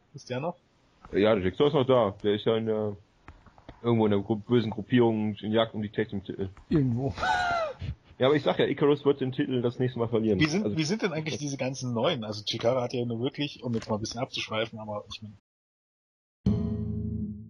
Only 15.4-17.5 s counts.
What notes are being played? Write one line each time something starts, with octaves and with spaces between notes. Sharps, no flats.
E2 A2 G#3